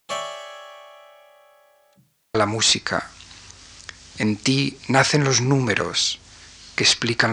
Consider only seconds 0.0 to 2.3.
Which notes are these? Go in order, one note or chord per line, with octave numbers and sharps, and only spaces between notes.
G#4 C#5 D5 E5 G5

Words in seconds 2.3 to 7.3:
la música. En ti nacen los números que explican